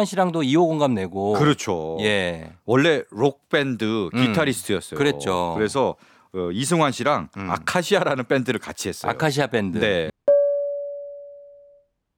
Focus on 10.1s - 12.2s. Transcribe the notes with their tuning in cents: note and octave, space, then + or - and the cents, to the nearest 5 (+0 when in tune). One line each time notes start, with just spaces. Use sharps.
D5 -45